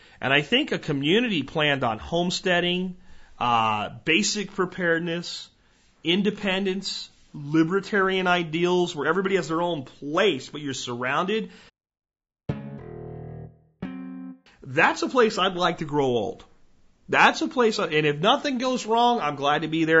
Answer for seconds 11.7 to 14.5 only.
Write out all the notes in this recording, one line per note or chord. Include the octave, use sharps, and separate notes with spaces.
C#3 G#3 A3
D#1
F#3 C4